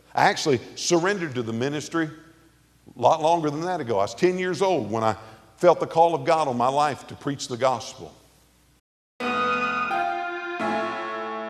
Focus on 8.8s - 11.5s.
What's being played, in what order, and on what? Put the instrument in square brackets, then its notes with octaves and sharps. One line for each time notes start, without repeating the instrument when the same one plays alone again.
[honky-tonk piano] F1 B3 [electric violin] D#6 F6
[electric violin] F4 [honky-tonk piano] F5 G5
[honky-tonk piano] A2 E5 G#5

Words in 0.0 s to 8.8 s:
I actually surrendered to the ministry a lot longer than that ago. I was 10 years old when I felt the call of God on my life to preach the gospel.